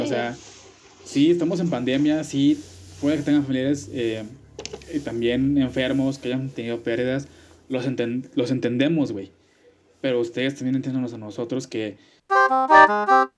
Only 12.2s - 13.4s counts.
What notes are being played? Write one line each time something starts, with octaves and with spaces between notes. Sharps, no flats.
G4 C5
C4
D#4 G4 D5
G#3
C4 G4